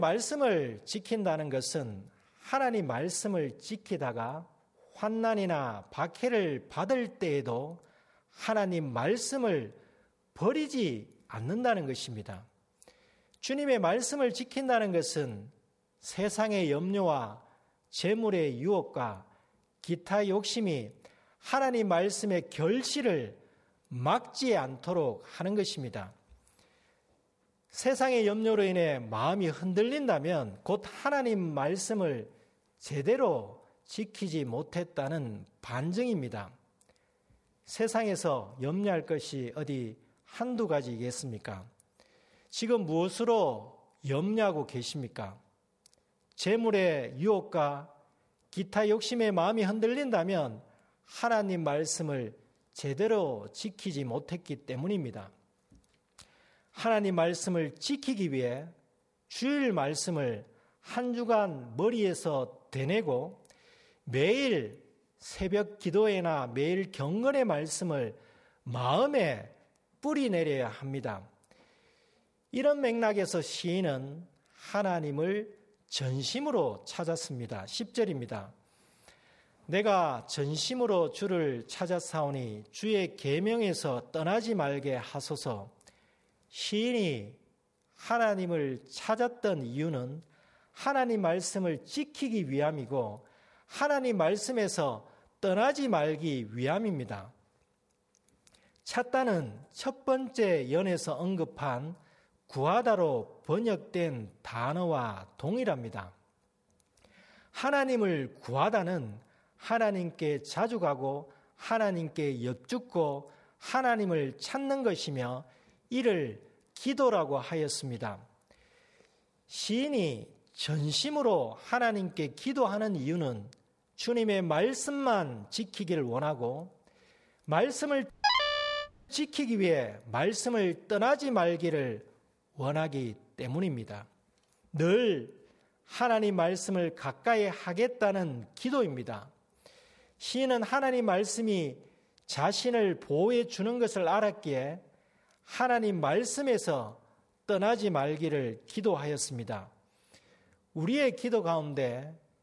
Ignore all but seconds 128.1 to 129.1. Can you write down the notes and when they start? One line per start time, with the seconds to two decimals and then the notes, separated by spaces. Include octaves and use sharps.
128.24 G#5
128.29 B5
128.34 C6
128.40 D5